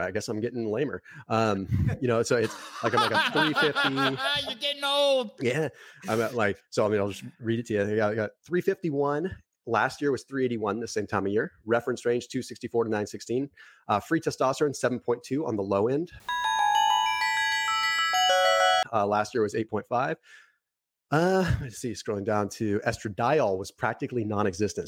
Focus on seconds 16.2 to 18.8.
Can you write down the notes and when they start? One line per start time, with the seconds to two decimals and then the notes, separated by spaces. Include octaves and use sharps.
16.29 B5 G#6
16.44 A5 G#6
16.59 G#5 G#6
16.75 A5 F#7
16.90 B5 F#7
17.06 D7
17.21 A5 B6
17.37 G#6
17.52 B6
17.68 E6
17.83 B6
17.99 E6
18.13 F#5 F#7
18.29 C#5 F#6
18.45 E5 B6
18.60 F#5 F#6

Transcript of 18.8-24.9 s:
Uh, last year was 8.5. Uh, let's see, scrolling down to estradiol was practically non-existent.